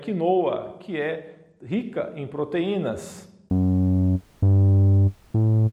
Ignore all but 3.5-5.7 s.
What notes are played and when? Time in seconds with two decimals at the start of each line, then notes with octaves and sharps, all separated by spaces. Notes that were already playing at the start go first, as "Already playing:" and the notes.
3.51 F#2
4.42 G2
5.34 A2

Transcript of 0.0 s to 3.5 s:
quinoa, que é rica em proteínas